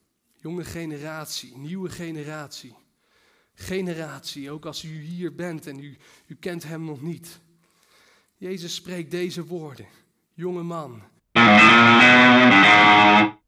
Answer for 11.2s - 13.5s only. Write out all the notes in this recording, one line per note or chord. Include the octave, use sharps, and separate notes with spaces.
A#2
G#2
A2
A#2
B2
G2
G#2